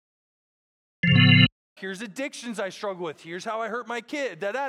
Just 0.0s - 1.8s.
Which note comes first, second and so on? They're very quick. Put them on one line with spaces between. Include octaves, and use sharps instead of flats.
F3 C#3 A2 B3